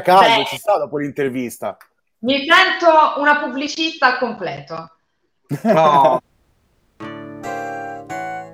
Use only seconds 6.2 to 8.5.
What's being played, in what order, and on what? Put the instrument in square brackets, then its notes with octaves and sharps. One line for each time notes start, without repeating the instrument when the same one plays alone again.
[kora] A2 D3 D5
[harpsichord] A#3 C#4 E5 [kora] G4 C5 [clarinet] G5
[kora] E3 [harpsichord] C#5 C6 [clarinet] F#5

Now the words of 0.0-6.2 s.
caso, ci sta dopo l'intervista. Mi sento una pubblicista al completo. No,